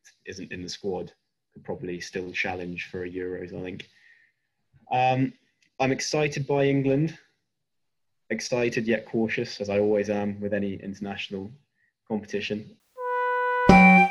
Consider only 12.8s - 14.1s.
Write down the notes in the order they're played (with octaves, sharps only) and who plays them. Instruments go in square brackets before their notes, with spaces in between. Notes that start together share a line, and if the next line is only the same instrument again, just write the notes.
[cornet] B4
[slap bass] F#3 [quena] G5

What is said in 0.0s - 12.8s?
isn't in the squad, probably still challenge for a Euros, I think. Um, I'm excited by England. Excited yet cautious, as I always am with any international competition.